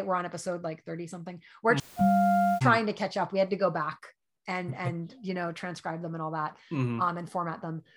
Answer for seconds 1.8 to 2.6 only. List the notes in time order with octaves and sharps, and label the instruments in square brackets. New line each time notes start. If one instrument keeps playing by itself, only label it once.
[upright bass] G3 [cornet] F5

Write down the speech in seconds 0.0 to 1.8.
We're on episode like 30 something. We're Mhm.